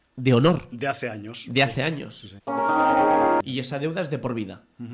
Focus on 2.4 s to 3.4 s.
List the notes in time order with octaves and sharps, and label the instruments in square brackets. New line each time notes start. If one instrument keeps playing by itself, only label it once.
[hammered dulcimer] A#3 C#4
A#4
D#3 D#4
C4
D#3 C#4
G#4
A#3 G#4
F4